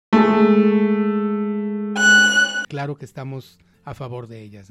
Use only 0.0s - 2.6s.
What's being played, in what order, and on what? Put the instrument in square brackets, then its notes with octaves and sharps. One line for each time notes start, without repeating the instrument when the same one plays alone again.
[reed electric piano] G#3 G#4 [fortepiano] A3
[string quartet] F#6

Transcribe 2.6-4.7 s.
claro que estamos a favor de ellas,